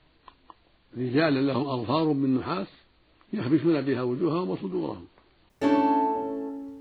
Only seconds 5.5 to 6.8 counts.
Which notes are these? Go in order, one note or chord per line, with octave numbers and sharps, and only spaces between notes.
A3 C#4 D4 E4 A4
C#4